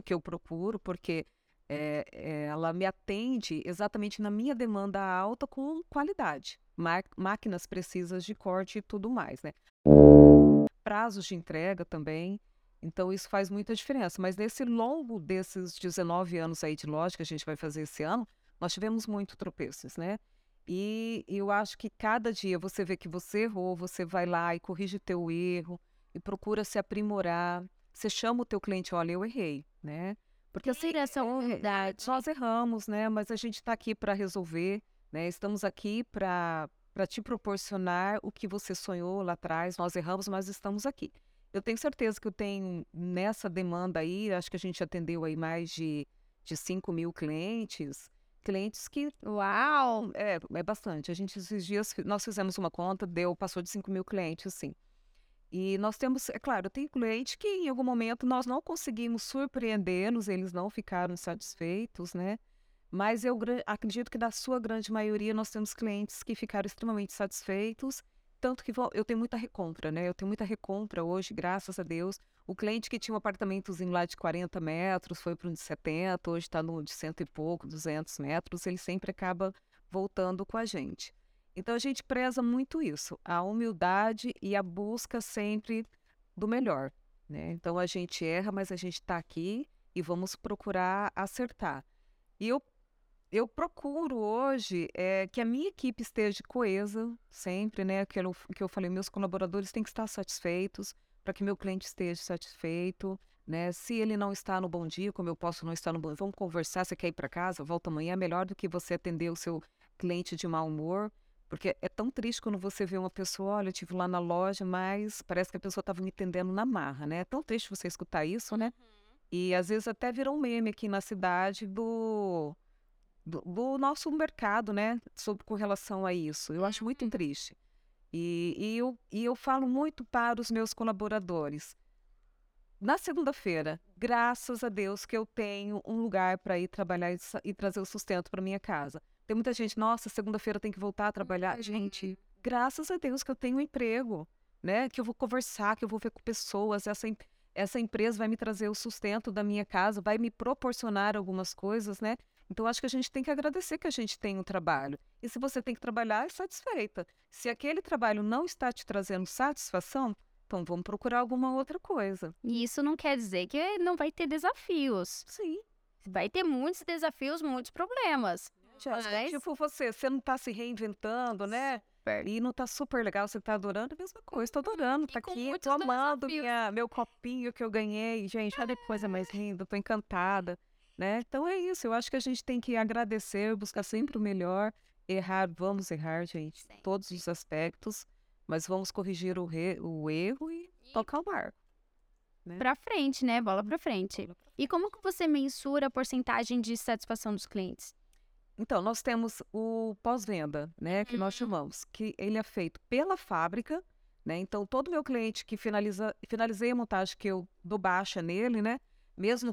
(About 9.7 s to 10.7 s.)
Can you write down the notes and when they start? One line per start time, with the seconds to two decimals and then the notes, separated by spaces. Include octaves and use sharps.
9.86 D2